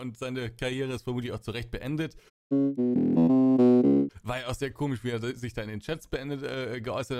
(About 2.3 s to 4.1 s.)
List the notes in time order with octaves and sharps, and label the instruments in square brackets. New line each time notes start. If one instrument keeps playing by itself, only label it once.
[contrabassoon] C#3
B2
E1
E2
C3
B2
C#2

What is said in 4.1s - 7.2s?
War ja auch sehr komisch, wie er sich da in den Chats beendet, äh, geäußert